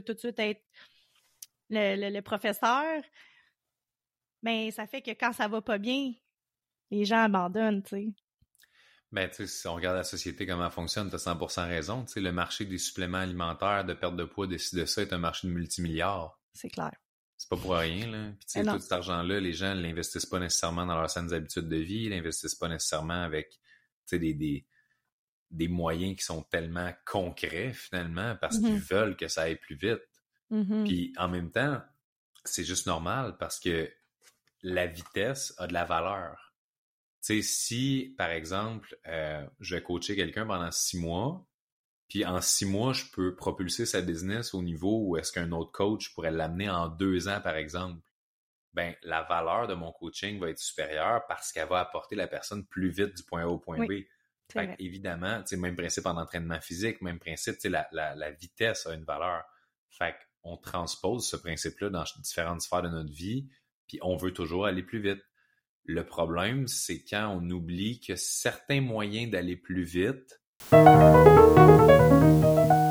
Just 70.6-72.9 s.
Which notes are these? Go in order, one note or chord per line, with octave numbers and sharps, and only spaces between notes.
D#3 E5
F#5
D#2
D#5
D#2 B4
G#4
D#3 A4
D#2 F#4
G#4
D#2 A4
C#5
D#2 B4
C#4
D#3 D#4
D#3 D#5
E5
D#3
F#5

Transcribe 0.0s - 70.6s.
tout de suite être le, professeur. Ben ça fait que quand ça va pas bien, les gens abandonnent, tu sais. Ben, tu sais, si on regarde la société, comment elle fonctionne, t'as 100% raison. Tu sais, le marché des suppléments alimentaires de perte de poids, de de ça, est un marché de multimilliards. C'est clair c'est pas pour rien là. Puis tu sais, tout cet argent-là, les gens l'investissent pas nécessairement dans leurs saines habitudes de vie, ils l'investissent pas nécessairement avec tu sais des, des des moyens qui sont tellement concrets finalement parce qu'ils mm-hmm. veulent que ça aille plus vite. Mm-hmm. Puis en même temps, c'est juste normal parce que la vitesse a de la valeur. Tu sais, si par exemple, euh, je vais coacher quelqu'un pendant six mois, puis en six mois, je peux propulser sa business au niveau où est-ce qu'un autre coach pourrait l'amener en deux ans, par exemple. Ben, la valeur de mon coaching va être supérieure parce qu'elle va apporter la personne plus vite du point A au point B. Fait évidemment, tu même principe en entraînement physique, même principe, tu sais, la, la, la, vitesse a une valeur. Fait qu'on transpose ce principe-là dans différentes sphères de notre vie, puis on veut toujours aller plus vite. Le problème, c'est quand on oublie que certains moyens d'aller plus vite